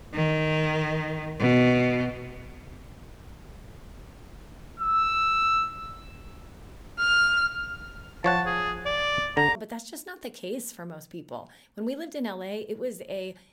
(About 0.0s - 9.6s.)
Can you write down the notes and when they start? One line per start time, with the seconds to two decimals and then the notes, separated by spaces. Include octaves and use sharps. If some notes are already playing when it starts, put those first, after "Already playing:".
0.13 D#3
1.39 B2
4.80 E6
7.00 F6
8.24 F3 C#5 F#5 A5
8.46 G#4
8.85 D5
9.37 D3 A#5